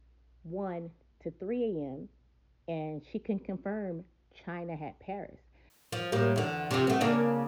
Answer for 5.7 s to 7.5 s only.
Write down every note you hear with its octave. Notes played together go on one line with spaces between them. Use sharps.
F3
A2 G3 A#3
E2 D3
C3 F3
A3 B3
C#3 A#3 D4